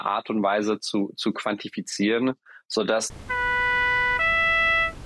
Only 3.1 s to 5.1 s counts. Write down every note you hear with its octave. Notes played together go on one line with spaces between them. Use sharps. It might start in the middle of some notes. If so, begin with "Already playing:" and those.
B4
E5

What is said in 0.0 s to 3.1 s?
Art und Weise zu, zu quantifizieren, sodass